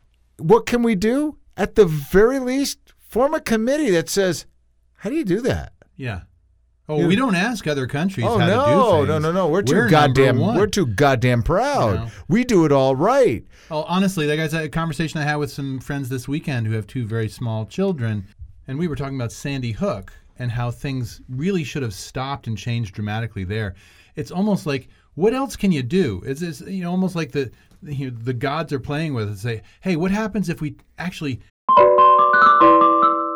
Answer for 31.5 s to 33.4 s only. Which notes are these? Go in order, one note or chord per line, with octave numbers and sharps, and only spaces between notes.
C6
F#4 B4 D5 B5
C6
D6
F#6
E6
D6
E4 B4 D5 C6
D6
E6